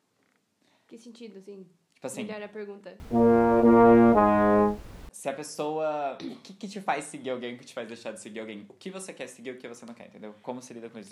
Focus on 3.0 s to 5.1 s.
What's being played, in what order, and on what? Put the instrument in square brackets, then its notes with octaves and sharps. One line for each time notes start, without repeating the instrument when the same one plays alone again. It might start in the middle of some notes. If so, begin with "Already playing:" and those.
[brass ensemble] A#2 A#3
A#2 A#3
G#2 G#3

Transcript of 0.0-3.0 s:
Que sentido, assim? Tipo assim, Melhor a pergunta.